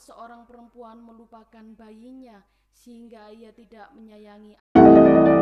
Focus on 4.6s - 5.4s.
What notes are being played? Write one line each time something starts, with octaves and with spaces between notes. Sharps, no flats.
C2 C3 E3 A3 F#5
D#5
D#5
D5
D#5
D5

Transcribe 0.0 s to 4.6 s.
seorang perempuan melupakan bayinya sehingga ia tidak menyayangi